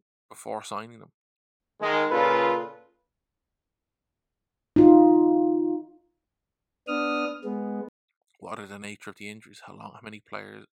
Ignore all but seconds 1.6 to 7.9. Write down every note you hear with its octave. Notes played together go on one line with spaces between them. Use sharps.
D#3 G#3
A#2 C#3 F4 A4 B4
D#4 F4
B3 D4 D#6 F6
G#3 B3